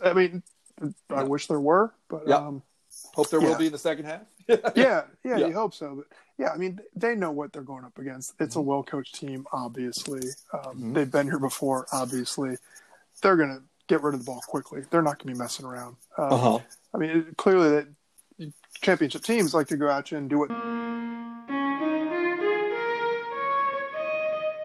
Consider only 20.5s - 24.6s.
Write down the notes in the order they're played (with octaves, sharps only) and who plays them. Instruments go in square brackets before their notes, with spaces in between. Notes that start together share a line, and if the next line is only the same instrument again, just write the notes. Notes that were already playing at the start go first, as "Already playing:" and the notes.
Already playing: [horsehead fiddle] A#3
C#4
D#4
F4
G#4
A#4
C#5
D#5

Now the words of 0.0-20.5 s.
I mean, I wish there were, but um, hope there will be in the second half. yeah, yeah, Yeah. you hope so. But yeah, I mean, they know what they're going up against. It's a Mm-hmm. well coached team, obviously. Um, Mhm. They've been here before, obviously. They're going to get rid of the ball quickly. They're not going to be messing around. Um, Uh-huh. I mean, it, clearly that championship teams like to go out you and do what